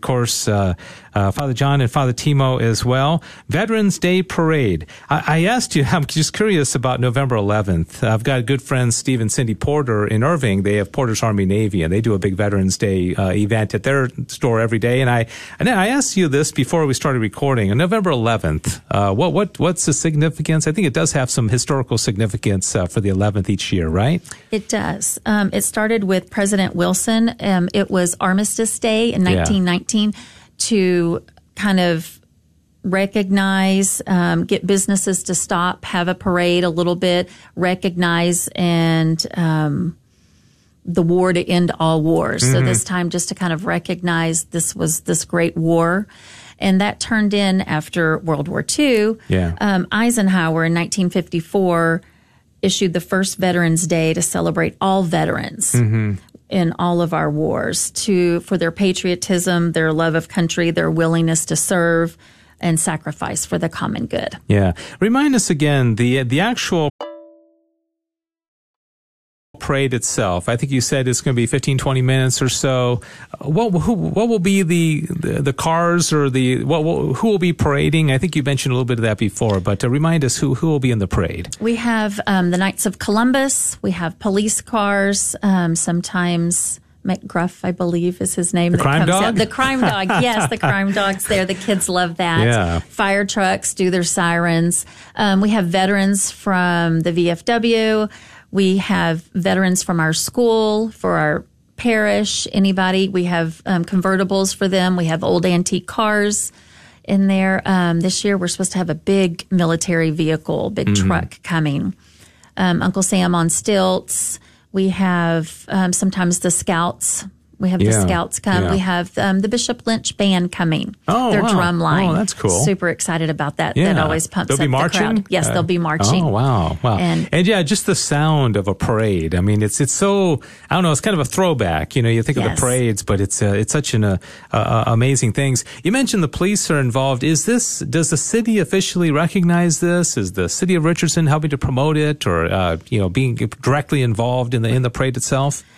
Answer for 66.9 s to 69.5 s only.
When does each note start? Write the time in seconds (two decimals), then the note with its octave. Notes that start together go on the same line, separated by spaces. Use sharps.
67.01 E4 D5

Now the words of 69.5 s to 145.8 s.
parade itself, I think you said it's going to be 15, 20 minutes or so. Uh, What, who, what will be the, the, the cars or the, what, will who will be parading? I think you mentioned a little bit of that before, but to remind us who, who will be in the parade. We have um, the Knights of Columbus. We have police cars. Um, sometimes McGruff, I believe, is his name. The crime dog? The crime dog. Yes, the crime dog's there. The kids love that. Yeah. Fire trucks do their sirens. Um, we have veterans from the VFW. We have veterans from our school for our parish. Anybody. We have um, convertibles for them. We have old antique cars in there. Um, this year, we're supposed to have a big military vehicle, big Mm-hmm. truck coming. Um, Uncle Sam on stilts. We have um, sometimes the scouts. We have Yeah, the scouts come. yeah. We have um, the Bishop Lynch band coming. Oh, their wow. drum line. Oh, that's cool. Super excited about that. Yeah. That always pumps they'll up be marching? the crowd. Yes, Uh, they'll be marching. Oh, wow. Wow. And, And- yeah, just the sound of a parade. I mean, it's, it's so, I don't know, it's kind of a throwback. You know, you think of the parades, but it's, uh, it's such an, uh, uh, amazing things. You mentioned the police are involved. Is this, does the city officially recognize this? Is the city of Richardson helping to promote it or, uh, you know, being directly involved in the, in the parade itself?